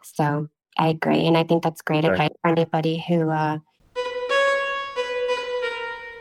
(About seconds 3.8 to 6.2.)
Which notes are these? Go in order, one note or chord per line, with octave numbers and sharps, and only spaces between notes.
B4
C#5
B4
B4
A#4